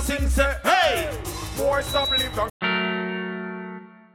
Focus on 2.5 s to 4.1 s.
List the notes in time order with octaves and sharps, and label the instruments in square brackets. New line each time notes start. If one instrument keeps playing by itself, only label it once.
[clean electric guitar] F#3 A3 A#4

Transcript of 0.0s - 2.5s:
sing say, hey? Boy, stop live long